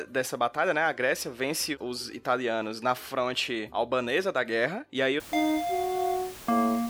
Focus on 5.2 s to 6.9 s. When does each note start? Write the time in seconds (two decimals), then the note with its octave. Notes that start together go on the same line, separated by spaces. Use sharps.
5.33 D#4 F5
5.72 F#4
6.48 A2 A#3